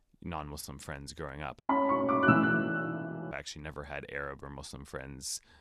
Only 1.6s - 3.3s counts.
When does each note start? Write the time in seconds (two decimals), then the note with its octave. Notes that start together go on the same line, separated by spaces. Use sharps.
1.69 C#4 B5
1.89 C#6
1.99 C#4
2.09 D6
2.23 F#6
2.28 E3 E6
2.43 F#6